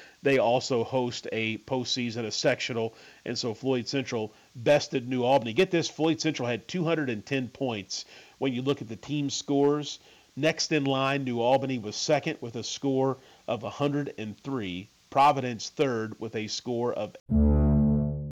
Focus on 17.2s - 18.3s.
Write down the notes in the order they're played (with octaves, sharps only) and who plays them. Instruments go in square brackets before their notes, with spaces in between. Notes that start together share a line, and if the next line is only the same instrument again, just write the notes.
[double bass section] D2 [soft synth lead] A3